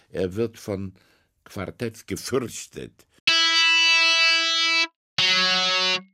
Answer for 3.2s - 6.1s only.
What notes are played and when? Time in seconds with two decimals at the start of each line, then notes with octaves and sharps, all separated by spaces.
3.28 E4
5.19 F#3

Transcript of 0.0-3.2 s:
Er wird von Quartetts gefürchtet.